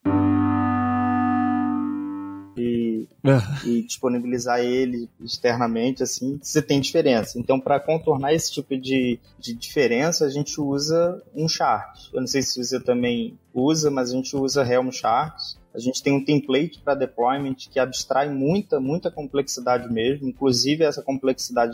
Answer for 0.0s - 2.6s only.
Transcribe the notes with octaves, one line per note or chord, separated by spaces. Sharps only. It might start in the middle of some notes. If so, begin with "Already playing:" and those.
G2 B3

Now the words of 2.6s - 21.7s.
e, uh. e, disponibilizar ele externamente, assim, você tem diferença. Então, para contornar esse tipo de, de diferença, a gente usa um chart. Eu não sei se você também usa, mas a gente usa Helm Charts a gente tem um template para deployment que abstrai muita, muita complexidade mesmo, inclusive essa complexidade